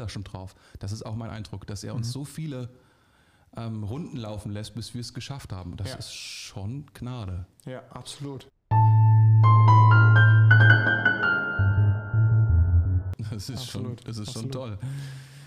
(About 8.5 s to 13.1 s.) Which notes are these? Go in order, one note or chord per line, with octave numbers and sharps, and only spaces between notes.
A2 A5
C6
B5
F6
G6
F#6
G6
F#6
G6
F#6
F6
G2
G#2
A2
A2
E2
F2
F#2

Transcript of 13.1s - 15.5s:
Das ist, absolut. Schon, das ist schon toll.